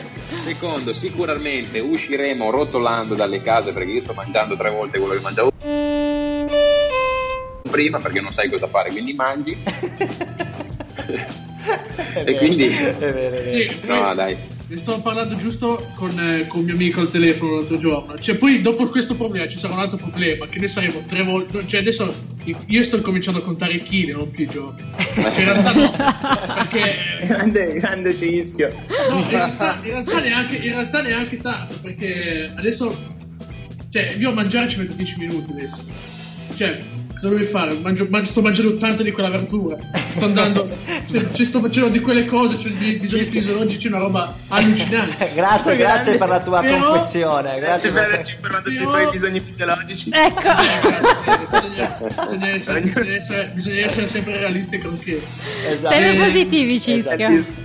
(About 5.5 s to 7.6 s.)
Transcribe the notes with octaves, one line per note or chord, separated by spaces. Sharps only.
D4
D5
C5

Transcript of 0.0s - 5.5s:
secondo, sicuramente usciremo rotolando dalle case perché io sto mangiando tre volte quello che mangiavo